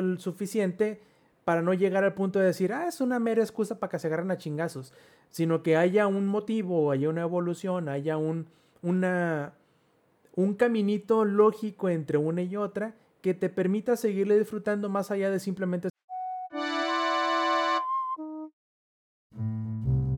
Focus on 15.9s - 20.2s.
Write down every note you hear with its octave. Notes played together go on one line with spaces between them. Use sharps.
F#5
D4 E4 D5 F#5
C6
D#4
A2
C2